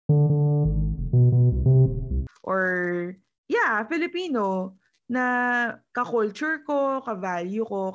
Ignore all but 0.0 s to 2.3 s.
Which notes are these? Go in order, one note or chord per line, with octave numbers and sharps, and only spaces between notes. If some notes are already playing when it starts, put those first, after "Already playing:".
D3
D3
G#1
F1
B2
B2
C2
C3
D#1
C2